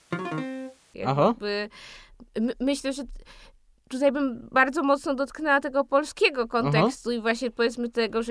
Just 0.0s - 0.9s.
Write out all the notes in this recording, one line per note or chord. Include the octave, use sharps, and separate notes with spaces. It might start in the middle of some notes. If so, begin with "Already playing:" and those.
F3
F#3
F4
D#3
C4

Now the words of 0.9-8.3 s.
Jakby, my, myślę, że tutaj bym bardzo mocno dotknęła tego polskiego kontekstu i właśnie powiedzmy tego, że